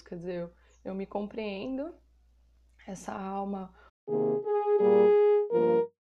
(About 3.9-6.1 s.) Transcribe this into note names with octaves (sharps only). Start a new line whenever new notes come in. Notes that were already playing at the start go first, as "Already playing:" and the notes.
C3 D#3 A#3 G#4
G#4
A#2 G3 A#3 G#4
G2 F3 A#3 A#4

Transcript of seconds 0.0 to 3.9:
Quer dizer, eu, eu me compreendo, essa alma